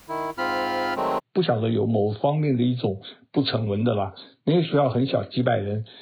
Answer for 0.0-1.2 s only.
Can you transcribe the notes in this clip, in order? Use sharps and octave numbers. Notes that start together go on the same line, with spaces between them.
D#3 E4
G#2 C4 F4 B5 F6
D#3 F#3 G#3 A3 C4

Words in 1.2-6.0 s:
不晓得有某方面的一种不成文的啦。那些学校很小，几百人，